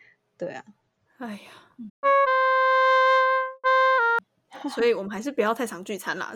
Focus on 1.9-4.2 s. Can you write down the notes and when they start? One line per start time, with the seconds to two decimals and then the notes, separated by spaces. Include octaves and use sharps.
2.05 C#5
2.27 C5
3.65 C5
3.99 A#4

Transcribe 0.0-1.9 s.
对啊，哎呀，